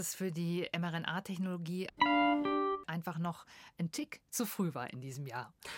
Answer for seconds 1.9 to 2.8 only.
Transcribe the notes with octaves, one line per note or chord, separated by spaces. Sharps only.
D4 F5 B5
G4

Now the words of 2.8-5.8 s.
einfach noch ein Tick zu früh war in diesem Jahr.